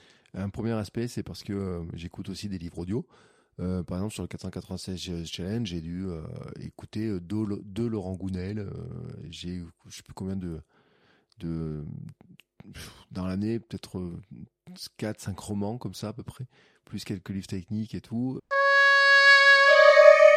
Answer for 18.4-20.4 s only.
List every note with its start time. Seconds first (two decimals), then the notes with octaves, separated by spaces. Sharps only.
18.52 C#5
19.63 D5 D#5 C#7